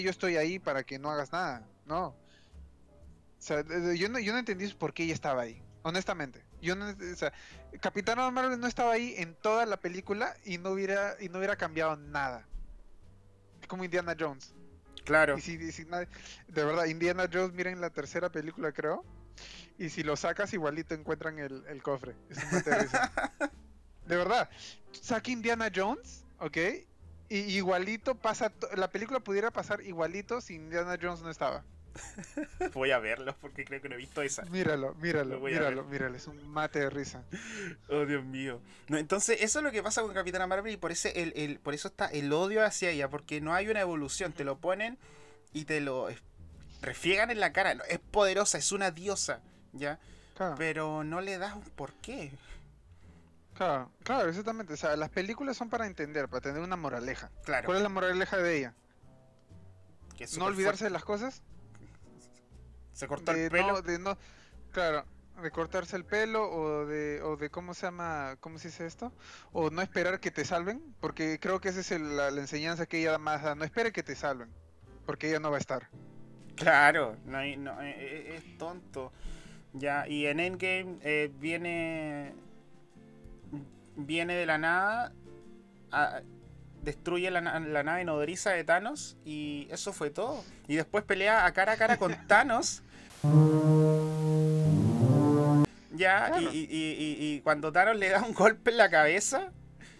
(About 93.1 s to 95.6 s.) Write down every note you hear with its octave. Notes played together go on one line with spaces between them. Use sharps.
D3
D#3
G2
A2
A#2
C3
D3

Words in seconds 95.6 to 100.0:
Ya, y- Claro. y, y- y- y cuando Thanos le da un golpe en la cabeza.